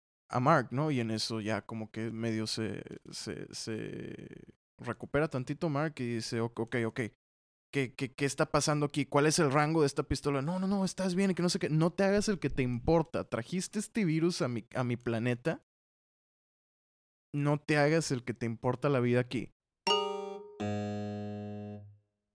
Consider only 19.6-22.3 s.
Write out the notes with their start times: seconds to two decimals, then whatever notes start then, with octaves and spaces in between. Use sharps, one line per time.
19.87 G3 G#4 A#5
20.60 G#2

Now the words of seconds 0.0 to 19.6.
a Mark, ¿no? Y en eso ya como que medio se, se, se recupera tantito Mark y dice, ok, ok. ¿Qué, qué, ¿Qué está pasando aquí? ¿Cuál es el rango de esta pistola? No, no, no, estás bien que no sé qué. No te hagas el que te importa. Trajiste este virus a mi, a mi planeta. No te hagas el que te importa la vida aquí.